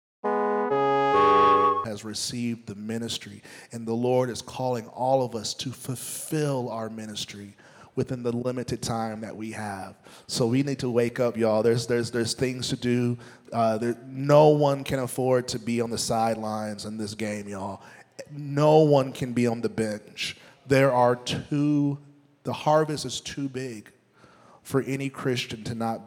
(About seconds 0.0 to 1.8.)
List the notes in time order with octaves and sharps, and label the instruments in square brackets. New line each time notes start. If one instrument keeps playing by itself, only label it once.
[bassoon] G#3 [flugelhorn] B3
[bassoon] C#3 [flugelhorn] G#4
[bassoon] G2 [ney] C#6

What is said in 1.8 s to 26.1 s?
has received the ministry. And the Lord is calling all of us to fulfill our ministry within the limited time that we have. So we need to wake up, y'all. There's, there's, there's things to do. Uh, there, no one can afford to be on the sidelines in this game, y'all. No one can be on the bench there are too, the harvest is too big for any Christian to not